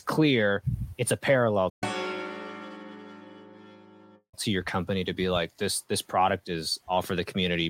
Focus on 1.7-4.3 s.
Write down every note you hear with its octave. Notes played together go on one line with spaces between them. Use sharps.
G#2 F#3 D4 F#4